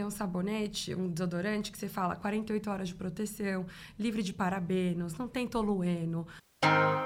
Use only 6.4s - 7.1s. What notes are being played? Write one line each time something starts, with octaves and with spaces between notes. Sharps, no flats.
G#2 D#3 C4